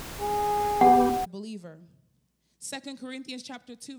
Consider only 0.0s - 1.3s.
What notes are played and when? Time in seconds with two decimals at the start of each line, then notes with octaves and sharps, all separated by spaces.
0.20 G#4
0.81 B3 G4 F#5